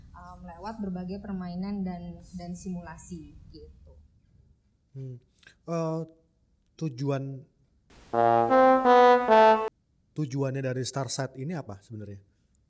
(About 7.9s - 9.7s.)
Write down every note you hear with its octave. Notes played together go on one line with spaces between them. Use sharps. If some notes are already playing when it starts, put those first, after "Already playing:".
A#2
C4
B3
A3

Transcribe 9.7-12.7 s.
tujuannya dari Starset ini apa sebenarnya?